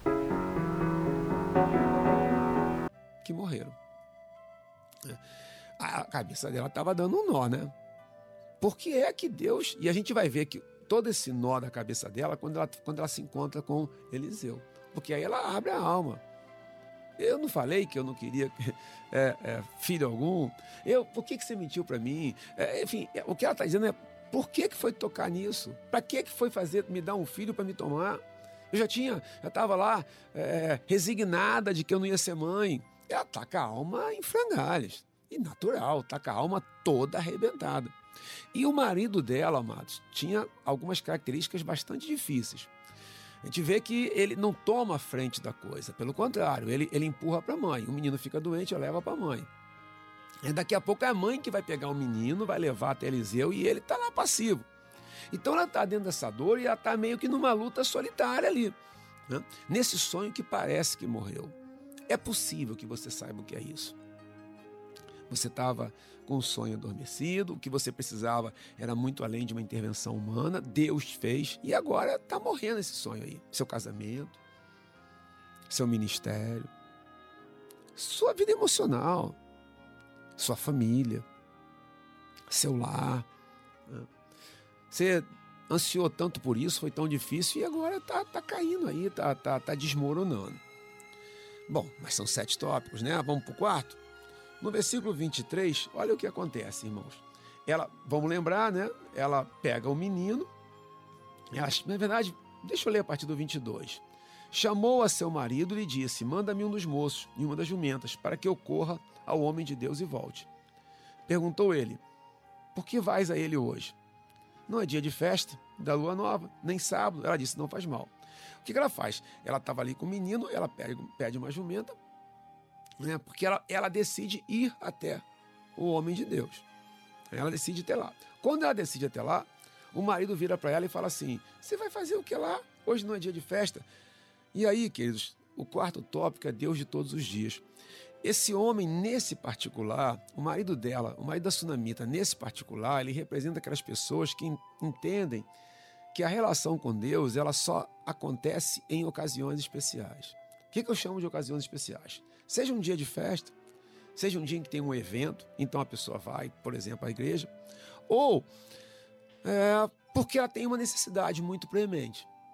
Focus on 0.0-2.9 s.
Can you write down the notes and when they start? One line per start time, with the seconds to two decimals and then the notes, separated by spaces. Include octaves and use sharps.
0.06 C#3 E4 G#4
0.30 F#2
0.56 E3
0.81 E3
1.06 C#3
1.30 F#2
1.55 E2 C#4 F#4
1.74 B3 E4
1.80 B2
1.94 C#4
2.05 E2 C#4
2.12 B3
2.31 B2
2.56 E2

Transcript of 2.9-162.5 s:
que morreram. É. A cabeça dela estava dando um nó, né? Porque é que Deus. E a gente vai ver que todo esse nó da cabeça dela quando ela, quando ela se encontra com Eliseu. Porque aí ela abre a alma. Eu não falei que eu não queria é, é, filho algum. Eu, por que, que você mentiu para mim? É, enfim, é, o que ela está dizendo é por que, que foi tocar nisso? Para que, que foi fazer me dar um filho para me tomar? Eu já tinha, já estava lá é, resignada de que eu não ia ser mãe. Ela com a alma em frangalhos. E natural, com a alma toda arrebentada. E o marido dela, amados, tinha algumas características bastante difíceis. A gente vê que ele não toma a frente da coisa, pelo contrário, ele, ele empurra para a mãe. O menino fica doente, leva para a mãe. E daqui a pouco é a mãe que vai pegar o menino, vai levar até Eliseu e ele está lá passivo. Então ela está dentro dessa dor e ela está meio que numa luta solitária ali. Né? Nesse sonho que parece que morreu. É possível que você saiba o que é isso. Você estava com o sonho adormecido, o que você precisava era muito além de uma intervenção humana, Deus fez e agora está morrendo esse sonho aí. Seu casamento, seu ministério, sua vida emocional, sua família, seu lar. Né? Você ansiou tanto por isso, foi tão difícil e agora está tá caindo aí, está tá, tá desmoronando. Bom, mas são sete tópicos, né? Vamos para o quarto? No versículo 23, olha o que acontece, irmãos. Ela, vamos lembrar, né? Ela pega o menino, ela, na verdade, deixa eu ler a partir do 22. Chamou a seu marido e lhe disse: Manda-me um dos moços e uma das jumentas, para que eu corra ao homem de Deus e volte. Perguntou ele: Por que vais a ele hoje? Não é dia de festa, da lua nova, nem sábado. Ela disse: Não faz mal. O que ela faz? Ela estava ali com o menino, ela pede, pede uma jumenta, né? porque ela, ela decide ir até o homem de Deus. Ela decide até lá. Quando ela decide até lá, o marido vira para ela e fala assim: Você vai fazer o que lá? Hoje não é dia de festa. E aí, queridos, o quarto tópico é Deus de todos os dias. Esse homem, nesse particular, o marido dela, o marido da sunamita, nesse particular, ele representa aquelas pessoas que entendem que a relação com Deus ela só acontece em ocasiões especiais. O que, que eu chamo de ocasiões especiais? Seja um dia de festa, seja um dia em que tem um evento, então a pessoa vai, por exemplo, à igreja, ou é, porque ela tem uma necessidade muito premente,